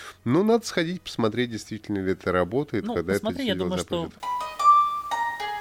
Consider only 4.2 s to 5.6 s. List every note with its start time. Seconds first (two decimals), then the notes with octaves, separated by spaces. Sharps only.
4.23 B5
4.40 D#5
4.59 D6
5.11 A#5
5.40 G#4